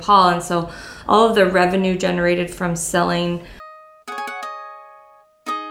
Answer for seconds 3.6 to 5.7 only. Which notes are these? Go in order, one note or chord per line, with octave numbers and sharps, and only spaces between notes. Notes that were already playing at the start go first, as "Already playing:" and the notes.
Already playing: D#5
G#4 C#5 F#5
G#5
F#5
D#5
D#4 G#4 D#5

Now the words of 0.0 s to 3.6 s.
Paul. And so all of the revenue generated from selling